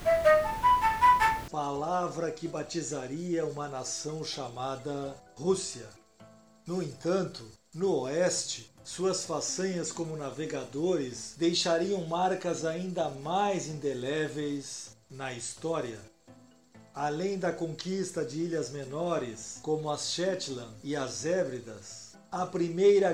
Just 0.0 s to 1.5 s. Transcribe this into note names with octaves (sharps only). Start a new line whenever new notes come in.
E5
D#5
A5
B5
A5
B5
A5